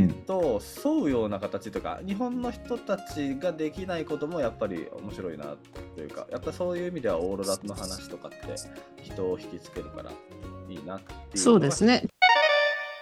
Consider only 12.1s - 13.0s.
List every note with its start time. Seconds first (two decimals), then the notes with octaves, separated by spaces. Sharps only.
12.22 F#5
12.29 A#5
12.35 D5
12.42 D#5
12.49 D5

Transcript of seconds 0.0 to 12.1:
と沿うような形というか、日本の人たちができないこともやっぱり面白いなというか、やっぱそういう意味ではオーロラの話とかって人を引きつけるからいいなっていう。そうですね。